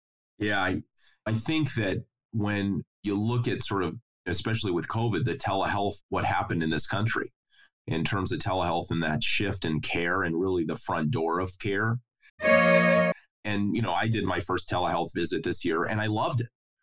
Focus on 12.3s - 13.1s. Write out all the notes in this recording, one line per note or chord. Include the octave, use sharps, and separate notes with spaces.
F3 A#3 C#5 D#5